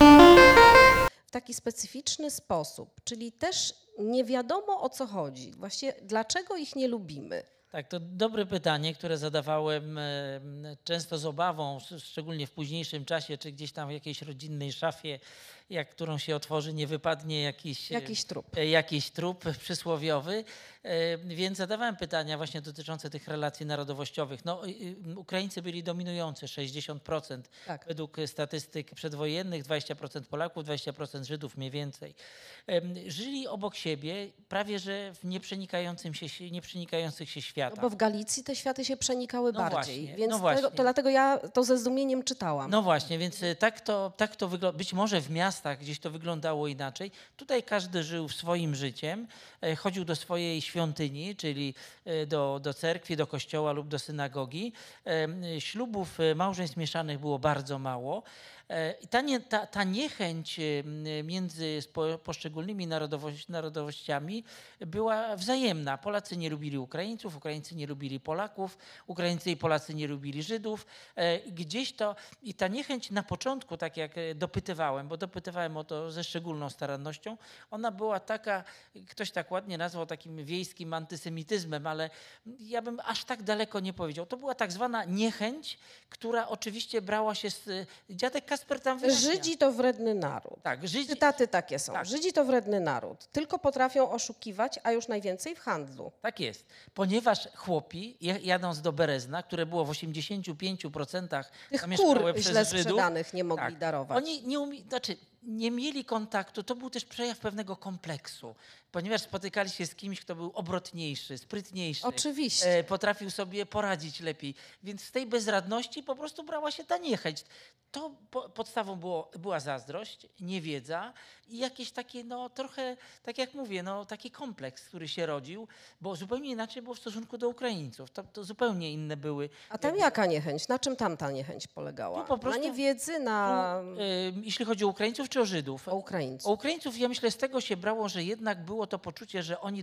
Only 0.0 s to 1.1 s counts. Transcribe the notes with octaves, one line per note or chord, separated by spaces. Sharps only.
D4
F4
C5
A#4
C5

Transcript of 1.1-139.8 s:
w taki specyficzny sposób. Czyli też nie wiadomo o co chodzi. Właściwie dlaczego ich nie lubimy. Tak, to dobre pytanie, które zadawałem e, często z obawą, szczególnie w późniejszym czasie, czy gdzieś tam w jakiejś rodzinnej szafie, jak którą się otworzy, nie wypadnie jakiś, e, Jakiś trup. e, jakiś trup przysłowiowy. E, Więc zadawałem pytania właśnie dotyczące tych relacji narodowościowych. No, Ukraińcy byli dominujący, 60% Tak. według statystyk przedwojennych, 20% Polaków, 20% Żydów mniej więcej. Żyli obok siebie prawie że w nieprzenikającym się, nieprzenikających się No światach. bo w Galicji te światy się przenikały No bardziej. właśnie, więc no tego, właśnie. to dlatego ja to ze zdumieniem czytałam. No właśnie, więc tak to, tak to wygląda. Być może w miastach gdzieś to wyglądało inaczej. Tutaj każdy żył swoim życiem, e, chodził do swojej świątyni, czyli e, do, do cerkwi, do kościoła lub do synagogi. Em, Ślubów e, małżeństw mieszanych było bardzo mało. E, I ta, nie, ta, ta niechęć między poszczególnymi narodowoś, narodowościami była wzajemna. Polacy nie lubili Ukraińców, Ukraińcy nie lubili Polaków, Ukraińcy i Polacy nie lubili Żydów. E, Gdzieś to i ta niechęć na początku, tak jak dopytywałem, bo dopytywałem o to ze szczególną starannością, ona była taka, ktoś tak ładnie nazwał takim wiejskim antysemityzmem, ale ja bym aż tak daleko nie powiedział. To była tak zwana niechęć, która oczywiście brała się z... Dziadek Kasper tam wyjaśnia. Żydzi to wredny naród. Tak, Żydzi, Cytaty takie są. Tak. Żydzi to wredny naród. Tylko potrafią oszukiwać, a już najwięcej w handlu. Tak jest. Ponieważ chłopi, jadąc do Berezna, które było w 85% Tych kur źle Żydów, sprzedanych nie mogli darować. Oni nie, umie, znaczy, nie mieli kontaktu, to był też przejaw pewnego kompleksu, ponieważ spotykali się z kimś, kto był obrotniejszy, sprytniejszy. Oczywiście. E, potrafił sobie poradzić lepiej. Więc z tej bezradności po prostu brała się ta niechęć. To po, podstawą było, była zazdrość, niewiedza i jakieś takie, no trochę, tak jak mówię, no taki kompleks, który się rodził, bo zupełnie inaczej było w stosunku do Ukraińców. To, to zupełnie inne były. A tam jaka niechęć? Na czym tam ta niechęć polegała? Tu po prostu- Na niewiedzy, na E, jeśli chodzi o Ukraińców czy o Żydów? o Ukraińców. O Ukraińców ja myślę z tego się brało, że jednak było to poczucie, że oni